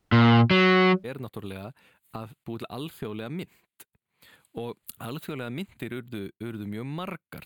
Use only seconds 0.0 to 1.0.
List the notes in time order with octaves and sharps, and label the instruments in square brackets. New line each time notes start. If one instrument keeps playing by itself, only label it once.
[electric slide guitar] A#2
F#3